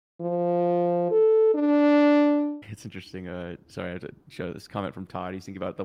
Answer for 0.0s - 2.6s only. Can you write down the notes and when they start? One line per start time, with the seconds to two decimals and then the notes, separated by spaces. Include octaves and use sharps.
0.21 F3
1.11 A4
1.54 D4